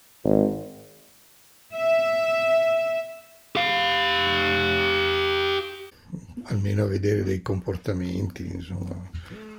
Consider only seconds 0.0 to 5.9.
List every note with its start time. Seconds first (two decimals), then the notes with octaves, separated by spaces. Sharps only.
0.24 G#1
1.74 E5
3.56 G4 F5